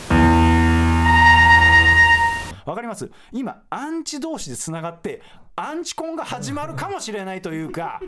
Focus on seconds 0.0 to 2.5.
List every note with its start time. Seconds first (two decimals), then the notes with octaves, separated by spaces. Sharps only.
0.10 E2
1.05 A#5